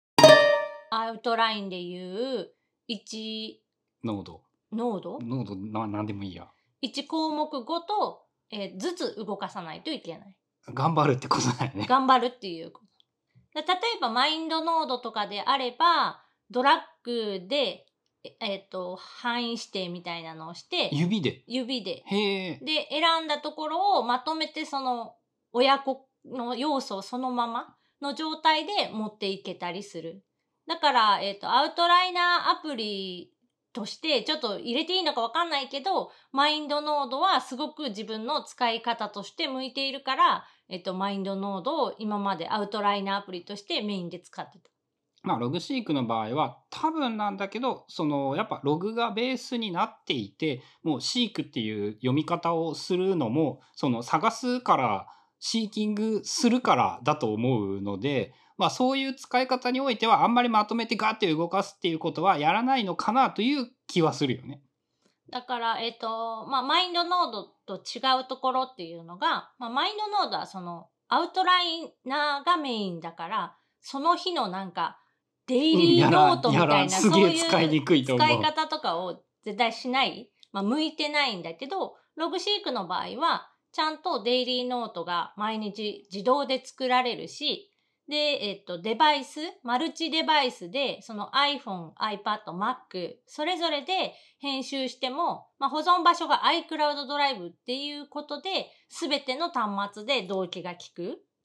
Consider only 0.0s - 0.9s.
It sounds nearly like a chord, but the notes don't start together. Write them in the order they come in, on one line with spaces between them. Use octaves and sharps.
A#5 D#5 D5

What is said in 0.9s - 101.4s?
アウトラインでいう1ノード。ノードノードな、なんでもいいや。1項目ごと、えーずつ動かさないといけない。頑張るってことだよね。頑張るっていうこと。で例えば、マインドノードとかであれば、ドラッグで、ええっ、と、範囲指定みたいなのをして、指で？指で。へえ。で、選んだところをまとめて、その、親子の要素をそのままの状態で持っていけたりする。だから、えっ、と、アウトライナーアプリとして、ちょっと入れていいのかわかんないけど、マインドノードはすごく自分の使い方として向いているから、えっ、と、マインドノードを今までアウトライナーアプリとしてメインで使ってた。まあ、ログシークの場合は、多分なんだけど、その、やっぱログがベースになっていて、もうシークっていう読み方をするのも、その探すから、シーキングするからだと思うので、まあそういう使い方においては、あんまりまとめてガーって動かすっていうことはやらないのかなという気はするよね。だから、えっ、と、まあ、マインドノードと違うところっていうのが、まあ、マインドノードはその、アウトライナーがメインだから、その日のなんか、デイリーノートみたいな、うんやらやらすげえ使いにくいと思う使い方とかを絶対しない。まあ、向いてないんだけど、ログシークの場合は、ちゃんとデイリーノートが毎日自動で作られるし、で、えっと、デバイス、マルチデバイスで、その iPhone、iPad、Mac、それぞれで編集しても、まあ、保存場所が iCloud ドライブっていうことで、すべての端末で同期が効く。